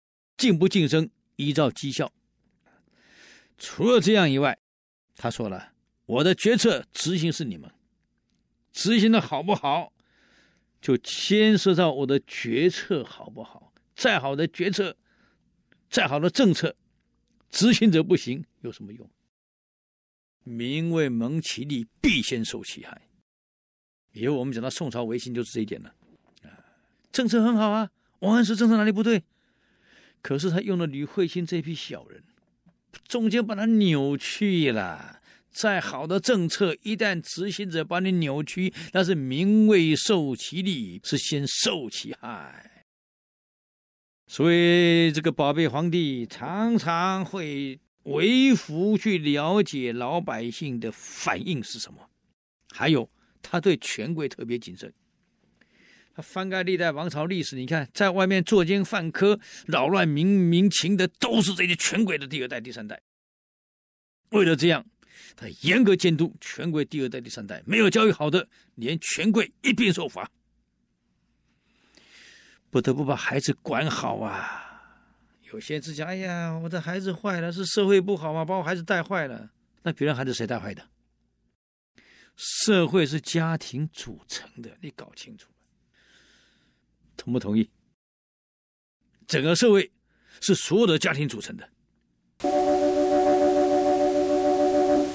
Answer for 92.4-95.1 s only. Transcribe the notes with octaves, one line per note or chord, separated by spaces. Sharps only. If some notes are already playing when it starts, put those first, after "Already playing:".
D4 F#4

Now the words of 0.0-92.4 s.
进不晋升，依照绩效。”除了这样以外，他说了：“我的决策执行是你们执行的好不好，就牵涉到我的决策好不好。再好的决策，再好的政策，执行者不行，有什么用？民为蒙其利，必先受其害。以后我们讲到宋朝维新，就是这一点了。啊，政策很好啊，王安石政策哪里不对？可是他用了吕惠卿这批小人。”中间把它扭曲了。再好的政策，一旦执行者把你扭曲，那是民未受其利，是先受其害。所以，这个宝贝皇帝常常会为福去了解老百姓的反应是什么，还有他对权贵特别谨慎。他翻开历代王朝历史，你看，在外面作奸犯科、扰乱民民情的，都是这些权贵的第二代、第三代。为了这样，他严格监督权贵第二代、第三代，没有教育好的，连权贵一并受罚，不得不把孩子管好啊。有些人只讲：“哎呀，我的孩子坏了，是社会不好嘛，把我孩子带坏了。”那别人孩子谁带坏的？社会是家庭组成的，你搞清楚。同不同意？整个社会是所有的家庭组成的。